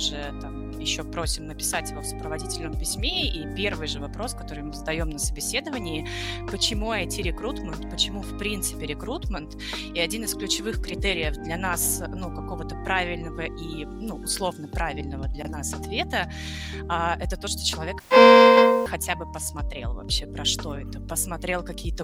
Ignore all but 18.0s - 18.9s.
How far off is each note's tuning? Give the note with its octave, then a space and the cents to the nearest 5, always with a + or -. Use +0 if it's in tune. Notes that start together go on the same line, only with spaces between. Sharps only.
A#3 +0 C5 -20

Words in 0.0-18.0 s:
же там, еще просим написать его в сопроводительном письме. И первый же вопрос, который мы задаем на собеседовании, почему IT-рекрутмент, почему в принципе рекрутмент. И один из ключевых критериев для нас, ну, какого-то правильного и, ну, условно правильного для нас ответа, а, это то, что человек